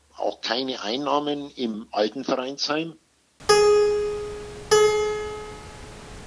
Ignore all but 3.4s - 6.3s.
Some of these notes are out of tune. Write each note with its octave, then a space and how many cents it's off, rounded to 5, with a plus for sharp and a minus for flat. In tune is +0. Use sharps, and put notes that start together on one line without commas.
G#4 +5
G#4 +35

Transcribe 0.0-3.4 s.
auch keine Einnahmen im alten Vereinsheim,